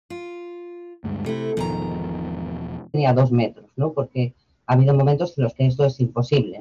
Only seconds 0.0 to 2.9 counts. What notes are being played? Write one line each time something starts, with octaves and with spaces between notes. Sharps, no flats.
F4
D2 G2 G#3
C3 A3 E4
E1 G#2 B2 D#3 F3 A#5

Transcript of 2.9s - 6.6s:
ni a dos metros, ¿no? Porque ha habido momentos en los que esto es imposible,